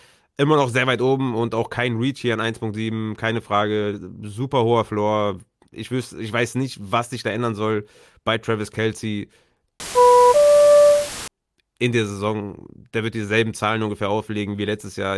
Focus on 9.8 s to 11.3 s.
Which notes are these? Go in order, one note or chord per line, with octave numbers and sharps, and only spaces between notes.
B4
D5